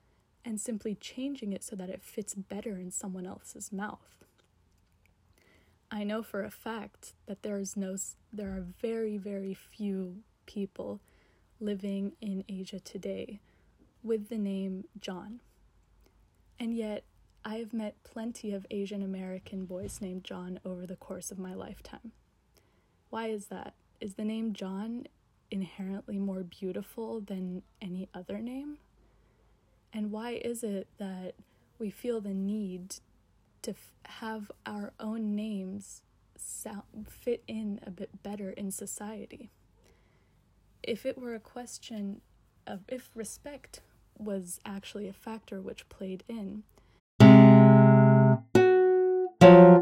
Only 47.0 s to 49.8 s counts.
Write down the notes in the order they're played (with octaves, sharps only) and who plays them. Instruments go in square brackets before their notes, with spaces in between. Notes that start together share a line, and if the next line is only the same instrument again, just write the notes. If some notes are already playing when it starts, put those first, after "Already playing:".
[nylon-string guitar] C3 G#3
F#4
F3 F#3 C#5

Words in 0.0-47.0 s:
and simply changing it so that it fits better in someone else's mouth. I know for a fact that there is no there are very very few people living in Asia today with the name John. And yet I have met plenty of Asian American boys named John over the course of my lifetime. Why is that? Is the name John inherently more beautiful than any other name? And why is it that we feel the need to f- have our own names sound, fit in a bit better in society? If it were a question of if respect was actually a factor which played in,